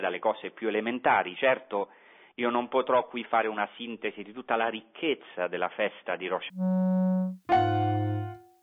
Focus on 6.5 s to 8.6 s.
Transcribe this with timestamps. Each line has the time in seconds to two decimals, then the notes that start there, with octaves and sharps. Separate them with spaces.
6.51 F#3
7.49 G#2 F4 F#5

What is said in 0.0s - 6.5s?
dalle cose più elementari, certo io non potrò qui fare una sintesi di tutta la ricchezza della festa di Rosh